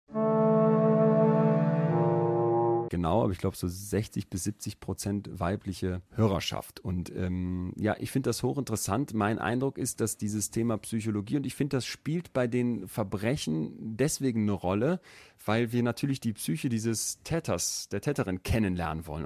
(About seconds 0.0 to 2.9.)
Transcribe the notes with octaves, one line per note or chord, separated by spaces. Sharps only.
D3 E3 A3
A#2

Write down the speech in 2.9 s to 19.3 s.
genau, aber ich glaube so 60 bis 70 Prozent weibliche Hörerschaft. Und ähm, ja, ich finde das hochinteressant. Mein Eindruck ist, dass dieses Thema Psychologie und ich finde, das spielt bei den Verbrechen deswegen eine Rolle, weil wir natürlich die Psyche dieses Täters, der Täterin kennenlernen wollen